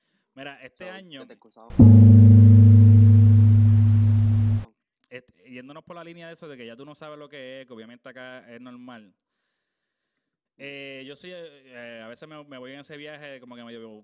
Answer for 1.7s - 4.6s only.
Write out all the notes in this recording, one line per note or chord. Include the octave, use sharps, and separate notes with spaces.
G#2 G#3 A#3 B3